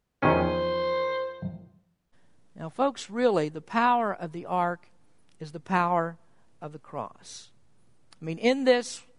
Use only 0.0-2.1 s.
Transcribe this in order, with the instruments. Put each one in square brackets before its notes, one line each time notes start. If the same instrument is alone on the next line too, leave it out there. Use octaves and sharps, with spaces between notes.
[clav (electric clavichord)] E2 D#3 C#4 [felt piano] F3 D#7 [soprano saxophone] C5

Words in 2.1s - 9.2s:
Now, folks, really, the power of the ark is the power of the cross. I mean, in this,